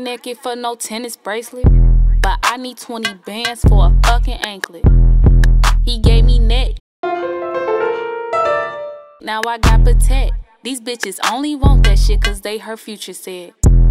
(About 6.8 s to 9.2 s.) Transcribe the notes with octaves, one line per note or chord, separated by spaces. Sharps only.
F4
C5
E5
C5
A4
A#4
E5
D5